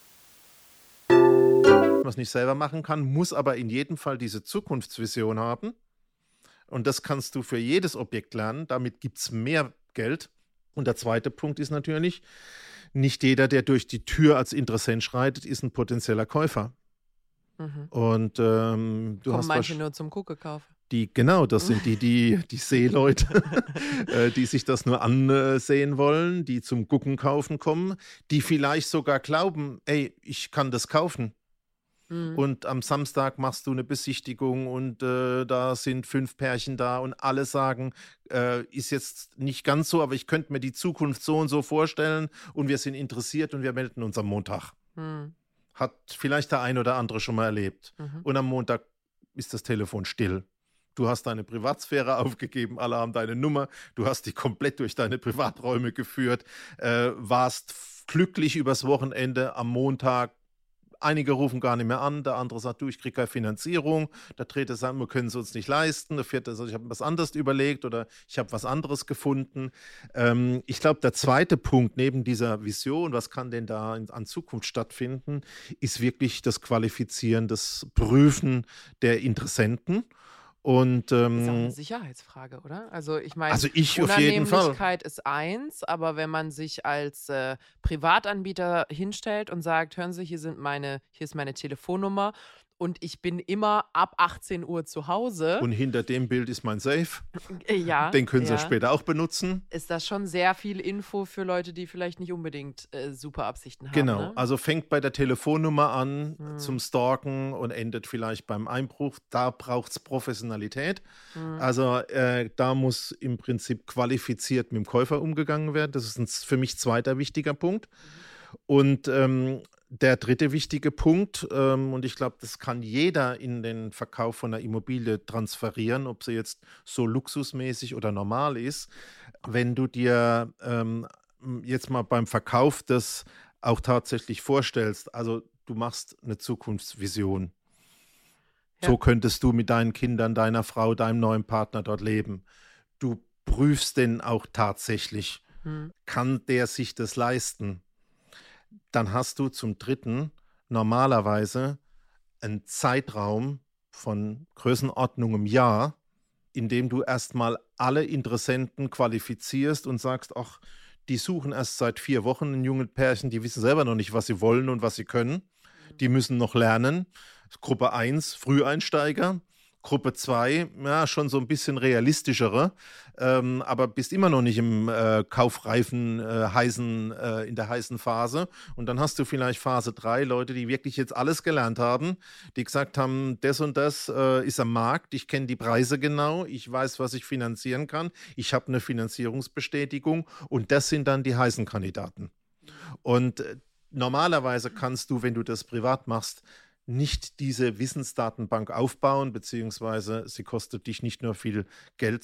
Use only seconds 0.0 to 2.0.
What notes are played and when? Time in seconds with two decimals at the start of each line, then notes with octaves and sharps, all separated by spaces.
1.10 C3 F4 A5
1.64 G#2 C#4 G4 B4 F6
1.81 E4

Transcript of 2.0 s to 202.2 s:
man es nicht selber machen kann, muss aber in jedem Fall diese Zukunftsvision haben. Und das kannst du für jedes Objekt lernen. Damit gibt es mehr Geld. Und der zweite Punkt ist natürlich, nicht jeder, der durch die Tür als Interessent schreitet, ist ein potenzieller Käufer. Mhm. Und ähm, du Kommen hast manche nur zum Guckekauf. Die, genau, das sind die, die, die Seeleute, äh, die sich das nur ansehen wollen, die zum Gucken kaufen kommen, die vielleicht sogar glauben, ey, ich kann das kaufen. Mhm. Und am Samstag machst du eine Besichtigung und äh, da sind fünf Pärchen da und alle sagen, äh, ist jetzt nicht ganz so, aber ich könnte mir die Zukunft so und so vorstellen und wir sind interessiert und wir melden uns am Montag. Mhm. Hat vielleicht der ein oder andere schon mal erlebt. Mhm. Und am Montag ist das Telefon still. Du hast deine Privatsphäre aufgegeben, alle haben deine Nummer, du hast dich komplett durch deine Privaträume geführt, äh, warst glücklich übers Wochenende am Montag. Einige rufen gar nicht mehr an, der andere sagt, du, ich kriege keine Finanzierung. Der dritte sagt, wir können es uns nicht leisten. Der vierte sagt, ich habe was anderes überlegt oder ich habe was anderes gefunden. Ähm, ich glaube, der zweite Punkt neben dieser Vision, was kann denn da in, an Zukunft stattfinden, ist wirklich das Qualifizieren, das Prüfen der Interessenten. Und, ähm, ist auch eine Sicherheitsfrage, oder? Also ich meine, also ich auf jeden Fall. ist eins, aber wenn man sich als äh, Privatanbieter hinstellt und sagt, hören Sie, hier sind meine, hier ist meine Telefonnummer und ich bin immer ab 18 Uhr zu Hause. Und hinter dem Bild ist mein Safe. Ja. Den können ja. Sie später auch benutzen. Ist das schon sehr viel Info für Leute, die vielleicht nicht unbedingt äh, super Absichten haben. Genau. Ne? Also fängt bei der Telefonnummer an hm. zum Stalken und endet vielleicht beim Einbruch. Da braucht es Professionalität. Hm. Also äh, da muss im Prinzip qualifiziert mit dem Käufer umgegangen werden. Das ist ein, für mich zweiter wichtiger Punkt. Mhm. Und ähm, der dritte wichtige Punkt, ähm, und ich glaube, das kann jeder in den Verkauf von einer Immobilie transferieren, ob sie jetzt so luxusmäßig oder normal ist. Wenn du dir ähm, jetzt mal beim Verkauf das auch tatsächlich vorstellst, also du machst eine Zukunftsvision. Ja. So könntest du mit deinen Kindern, deiner Frau, deinem neuen Partner dort leben. Du prüfst den auch tatsächlich. Hm. Kann der sich das leisten? Dann hast du zum dritten normalerweise einen Zeitraum von Größenordnung im Jahr, in dem du erstmal alle Interessenten qualifizierst und sagst, ach, die suchen erst seit vier Wochen ein junges Pärchen, die wissen selber noch nicht, was sie wollen und was sie können. Die müssen noch lernen. Gruppe 1, Früheinsteiger. Gruppe 2, ja, schon so ein bisschen realistischere, ähm, aber bist immer noch nicht im äh, kaufreifen, äh, heißen, äh, in der heißen Phase. Und dann hast du vielleicht Phase 3, Leute, die wirklich jetzt alles gelernt haben, die gesagt haben, das und das äh, ist am Markt, ich kenne die Preise genau, ich weiß, was ich finanzieren kann, ich habe eine Finanzierungsbestätigung. Und das sind dann die heißen Kandidaten. Und äh, normalerweise kannst du, wenn du das privat machst, nicht diese Wissensdatenbank aufbauen, beziehungsweise sie kostet dich nicht nur viel Geld,